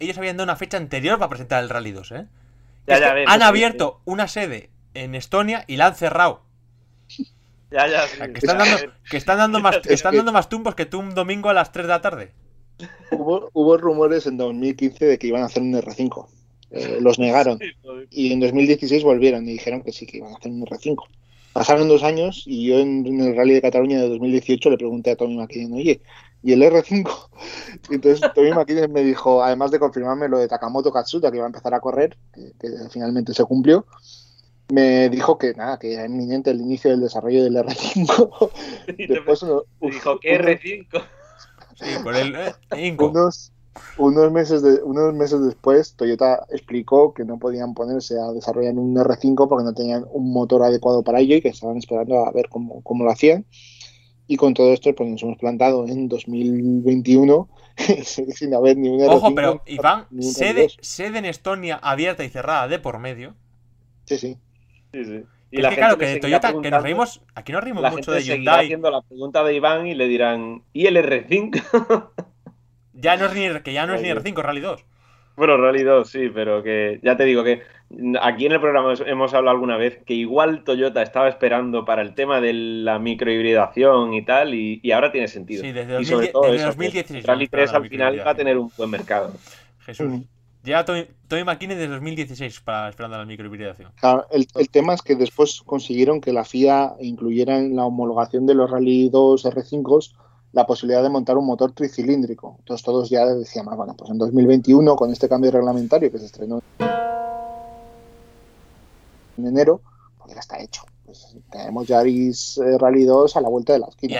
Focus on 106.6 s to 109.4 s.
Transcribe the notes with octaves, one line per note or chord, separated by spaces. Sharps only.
A#3 B4